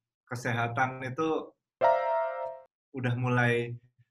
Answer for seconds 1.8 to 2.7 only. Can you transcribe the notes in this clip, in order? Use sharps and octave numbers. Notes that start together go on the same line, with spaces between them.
C5 D5 E5 F5 A#5